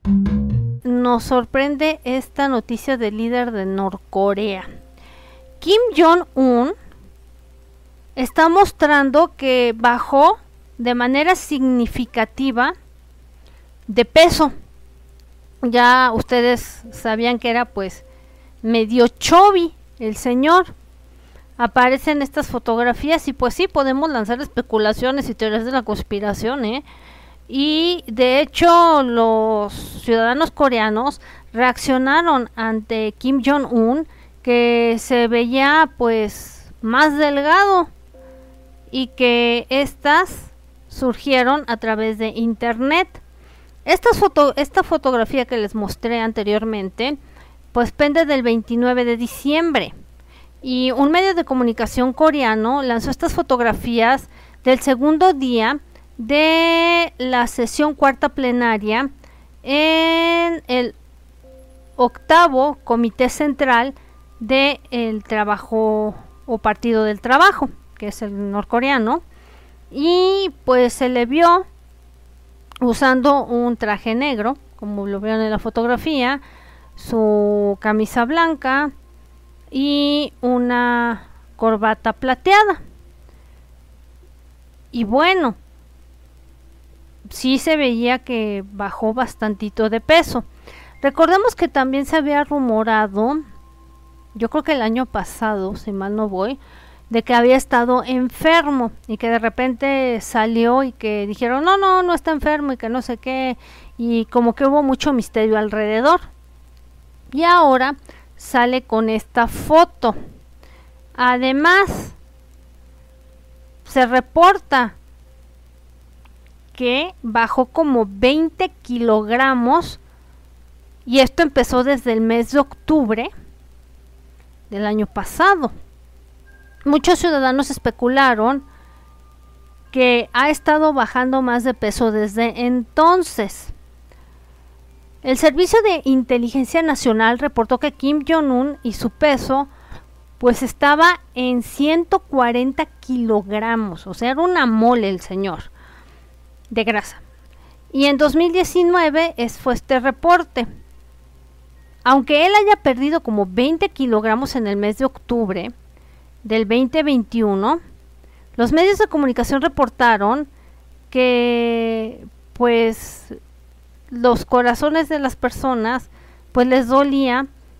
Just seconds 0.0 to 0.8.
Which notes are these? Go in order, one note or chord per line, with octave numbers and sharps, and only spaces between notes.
G3
C#2
A#2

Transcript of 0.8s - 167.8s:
nos sorprende esta noticia del líder de Norcorea. Kim Jong-un está mostrando que bajó de manera significativa de peso. Ya ustedes sabían que era pues medio chovi el señor. Aparecen estas fotografías y pues sí podemos lanzar especulaciones y teorías de la conspiración, ¿eh? Y de hecho los ciudadanos coreanos reaccionaron ante Kim Jong-un que se veía pues más delgado y que estas surgieron a través de internet. Esta, foto, esta fotografía que les mostré anteriormente pues pende del 29 de diciembre y un medio de comunicación coreano lanzó estas fotografías del segundo día de la sesión cuarta plenaria en el octavo comité central del el trabajo o partido del trabajo, que es el norcoreano, y pues se le vio usando un traje negro, como lo vieron en la fotografía, su camisa blanca y una corbata plateada. Y bueno, sí se veía que bajó bastantito de peso. Recordemos que también se había rumorado, yo creo que el año pasado, si mal no voy, de que había estado enfermo y que de repente salió y que dijeron, no, no, no está enfermo y que no sé qué, y como que hubo mucho misterio alrededor. Y ahora sale con esta foto. Además, se reporta que bajó como 20 kilogramos y esto empezó desde el mes de octubre del año pasado. Muchos ciudadanos especularon que ha estado bajando más de peso desde entonces. El Servicio de Inteligencia Nacional reportó que Kim Jong-un y su peso pues estaba en 140 kilogramos, o sea, era una mole el señor de grasa. Y en 2019 es, fue este reporte. Aunque él haya perdido como 20 kilogramos en el mes de octubre del 2021, los medios de comunicación reportaron que pues los corazones de las personas pues les dolía